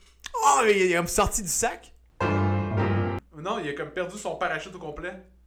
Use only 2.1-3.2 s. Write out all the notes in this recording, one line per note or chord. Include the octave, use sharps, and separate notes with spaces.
G2 E3 A3 D4 F4 C5
A2
G2 A#2 F3 C4 G4 A#4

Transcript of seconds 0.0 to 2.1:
Oh, mais il est comme sorti du sac?